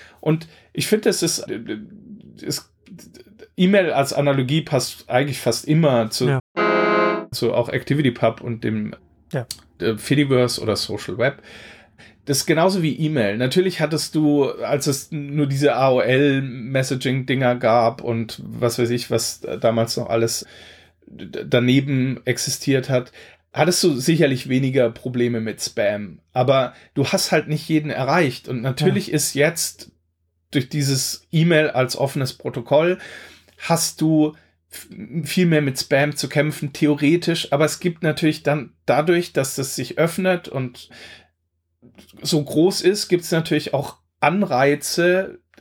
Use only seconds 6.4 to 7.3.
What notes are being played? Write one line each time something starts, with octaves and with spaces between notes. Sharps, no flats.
F3 G3 G#3 C4 E4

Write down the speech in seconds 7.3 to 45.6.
zu auch ActivityPub und dem ja. Fediverse oder Social Web. Das ist genauso wie E-Mail. Natürlich hattest du, als es nur diese AOL-Messaging-Dinger gab und was weiß ich, was damals noch alles daneben existiert hat, hattest du sicherlich weniger Probleme mit Spam. Aber du hast halt nicht jeden erreicht. Und natürlich ja. ist jetzt durch dieses E-Mail als offenes Protokoll hast du viel mehr mit Spam zu kämpfen, theoretisch, aber es gibt natürlich dann dadurch, dass es sich öffnet und so groß ist, gibt es natürlich auch Anreize,